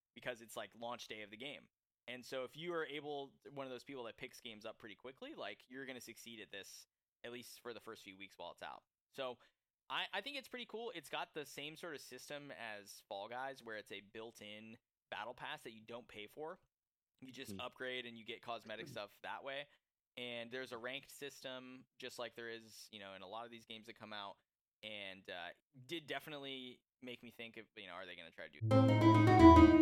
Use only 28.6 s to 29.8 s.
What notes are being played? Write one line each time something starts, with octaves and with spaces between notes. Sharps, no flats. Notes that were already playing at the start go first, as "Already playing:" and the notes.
Already playing: A2
C4
D#4
E4
D#4
F#4
E2 E4
D#4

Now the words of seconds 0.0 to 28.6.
Because it's like launch day of the game. And so if you are able one of those people that picks games up pretty quickly, like you're going to succeed at this at least for the first few weeks while it's out. So I, I think it's pretty cool. It's got the same sort of system as Fall Guys where it's a built-in battle pass that you don't pay for. You just Hmm. upgrade and you get cosmetic stuff that way. And there's a ranked system just like there is, you know, in a lot of these games that come out and uh, did definitely make me think of you know are they going to try to do